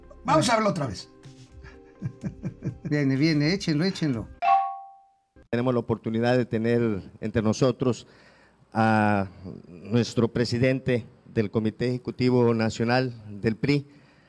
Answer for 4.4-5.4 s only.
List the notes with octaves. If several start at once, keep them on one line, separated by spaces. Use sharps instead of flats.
F5 G5 C#6